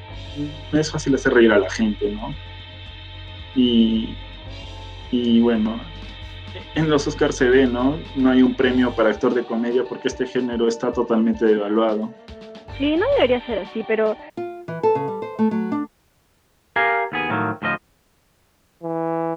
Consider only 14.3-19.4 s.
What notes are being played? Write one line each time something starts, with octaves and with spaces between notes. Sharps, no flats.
F4
E3
A4
C#3
G3
C5
A3
F#3
D4
G4 A#4 F5 G#5
D#2 B3 G#4
A2 D#3 F3 F#3
D2 A2 F3 D#5
E3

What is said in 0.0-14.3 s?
no es fácil hacer reír a la gente, ¿no? Y, y bueno, en los Oscars se ve, ¿no? No hay un premio para actor de comedia porque este género está totalmente devaluado. Sí, no debería ser así, pero